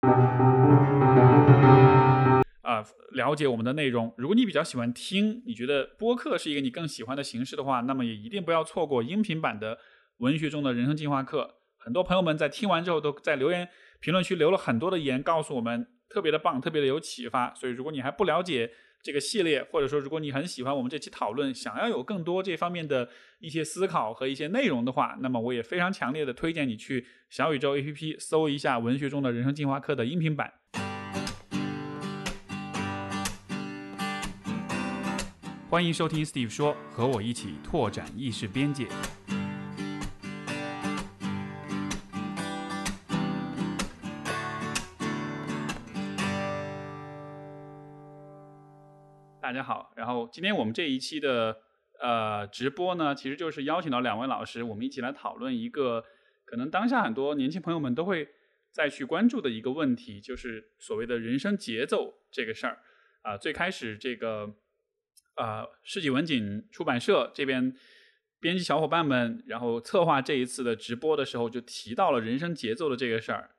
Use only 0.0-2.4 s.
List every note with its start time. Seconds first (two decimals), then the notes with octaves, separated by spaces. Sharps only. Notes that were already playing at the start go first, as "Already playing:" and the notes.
0.03 C3
0.07 B2
0.39 C3
0.63 D3
0.70 C#3
1.01 C3
1.16 B2
1.32 D3
1.47 C#3
1.63 C3
2.25 C3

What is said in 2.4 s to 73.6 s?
啊，了解我们的内容。如果你比较喜欢听，你觉得播客是一个你更喜欢的形式的话，那么也一定不要错过音频版的文学中的人生进化课。很多朋友们在听完之后，都在留言评论区留了很多的言，告诉我们特别的棒，特别的有启发。所以，如果你还不了解这个系列，或者说如果你很喜欢我们这期讨论，想要有更多这方面的一些思考和一些内容的话，那么我也非常强烈的推荐你去小宇宙 APP 搜一下文学中的人生进化课的音频版。欢迎收听 Steve 说，和我一起拓展意识边界。大家好，然后今天我们这一期的呃直播呢，其实就是邀请到两位老师，我们一起来讨论一个可能当下很多年轻朋友们都会再去关注的一个问题，就是所谓的人生节奏这个事儿啊。最开始这个。啊，世纪文景出版社这边编辑小伙伴们，然后策划这一次的直播的时候，就提到了人生节奏的这个事儿。